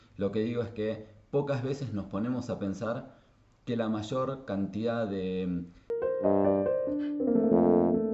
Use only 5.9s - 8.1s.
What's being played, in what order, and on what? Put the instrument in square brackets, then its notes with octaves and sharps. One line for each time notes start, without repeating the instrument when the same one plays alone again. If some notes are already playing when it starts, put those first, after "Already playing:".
Already playing: [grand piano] A#4
C5
[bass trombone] G2 [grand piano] D#5
[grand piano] D5
C5
D4
C4
A#3
A3
A#3
[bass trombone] F2 [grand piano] A3
[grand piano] A3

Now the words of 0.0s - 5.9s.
Lo que digo es que pocas veces nos ponemos a pensar que la mayor cantidad de,